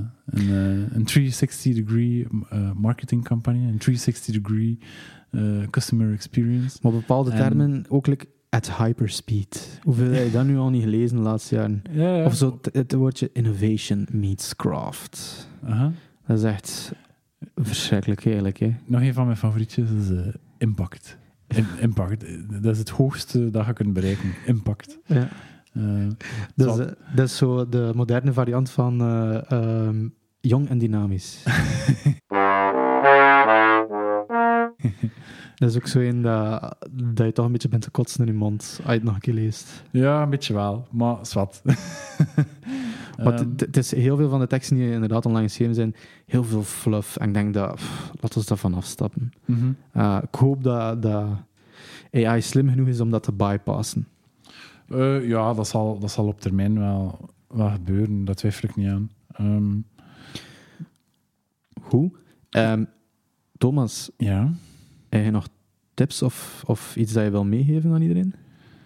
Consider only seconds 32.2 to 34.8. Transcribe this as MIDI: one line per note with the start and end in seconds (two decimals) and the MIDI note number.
32.32 32.71 43
32.71 33.00 36
33.02 33.42 49
33.45 33.78 45
33.90 34.18 44
34.30 34.63 58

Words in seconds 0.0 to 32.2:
een, een 360 degree marketing campagne, een 360 degree eh, customer experience. Maar bepaalde En- termen ook like, at hyperspeed. Hoeveel heb je dat nu al niet gelezen de laatste jaren? Ja, ja. Of zo het, het woordje innovation meets craft. Aha. Dat is echt verschrikkelijk eigenlijk. Hè? Nog een van mijn favorietjes is eh, impact. In- impact, eh, dat is het hoogste dat je kunt bereiken. Impact. Ja. Eh, Dat, is, Zal- dat is zo de moderne variant van eh, ehm, jong en dynamisch.